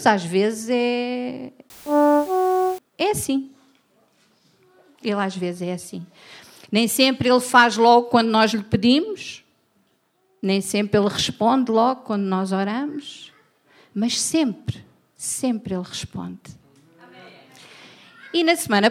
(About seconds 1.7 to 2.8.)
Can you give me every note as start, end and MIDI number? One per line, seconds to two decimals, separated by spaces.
1.88 2.20 62
2.29 2.73 66